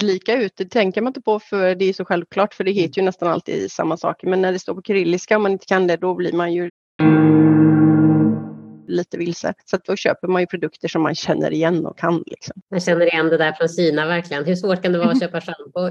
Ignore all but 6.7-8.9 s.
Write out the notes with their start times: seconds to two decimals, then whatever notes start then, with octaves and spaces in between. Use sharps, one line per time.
7.00 A2 D#3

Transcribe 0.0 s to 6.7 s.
lika ut. Det tänker man inte på för det är så självklart för det heter ju nästan alltid samma saker. Men när det står på kyrilliska och man inte kan det då blir man ju